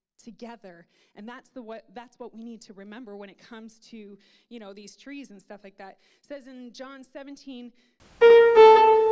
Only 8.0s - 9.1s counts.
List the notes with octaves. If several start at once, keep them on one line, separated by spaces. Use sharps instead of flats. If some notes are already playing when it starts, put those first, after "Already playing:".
A#4
A4